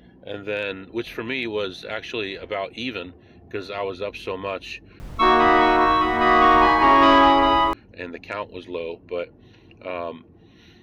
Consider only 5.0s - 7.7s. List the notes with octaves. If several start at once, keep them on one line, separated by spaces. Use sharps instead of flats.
A#3 D#4 F#4 C#6 E6
B5 D#6
C#6 E6
C#6 E6
A#3 D#4 F#4 B5 D#6
B5 D#6
A#5 C#6
G#5 B5
C#4 E4 G#4 A#5 C#6
B5 D#6
B5 D#6
B5 D#6